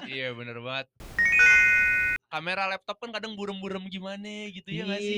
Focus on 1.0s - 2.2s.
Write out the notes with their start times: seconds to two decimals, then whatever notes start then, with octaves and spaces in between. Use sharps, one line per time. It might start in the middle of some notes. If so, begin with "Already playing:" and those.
1.19 A#6
1.25 C#7
1.32 D#7
1.39 F#6
1.46 C7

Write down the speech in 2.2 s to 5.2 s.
Kamera laptop kan kadang burem-burem gimana gitu ya gak sih?